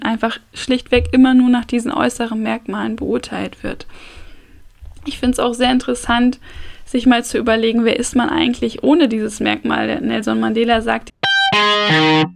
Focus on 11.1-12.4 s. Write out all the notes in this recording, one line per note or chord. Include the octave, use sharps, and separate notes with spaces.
G5
G#3
D#3